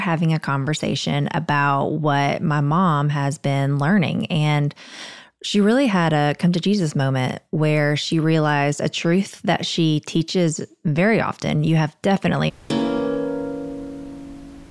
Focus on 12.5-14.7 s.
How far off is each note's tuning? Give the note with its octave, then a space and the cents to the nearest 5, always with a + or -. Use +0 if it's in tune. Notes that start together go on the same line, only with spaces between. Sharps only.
E3 +0 A#3 +0 C#4 +10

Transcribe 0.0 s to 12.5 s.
having a conversation about what my mom has been learning. And she really had a come to Jesus moment where she realized a truth that she teaches very often. You have definitely